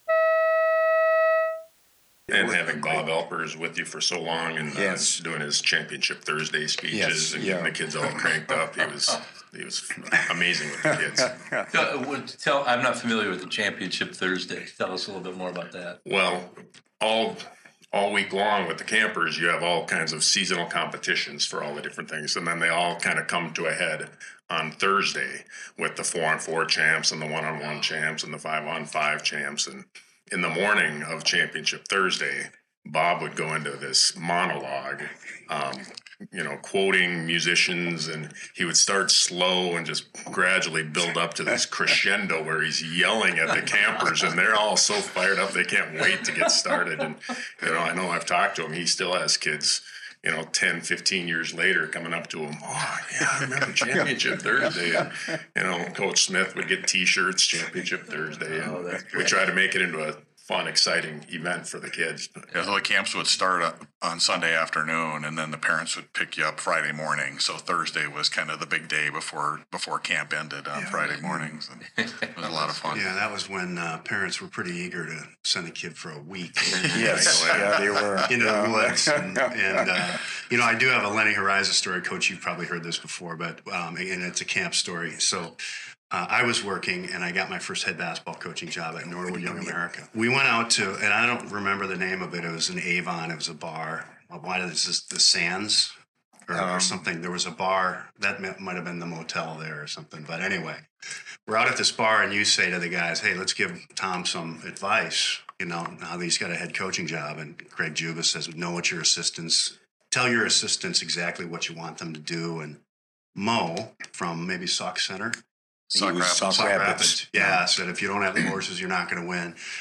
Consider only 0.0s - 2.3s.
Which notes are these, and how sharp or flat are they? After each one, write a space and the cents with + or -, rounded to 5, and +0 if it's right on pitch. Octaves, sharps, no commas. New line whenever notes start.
E5 -35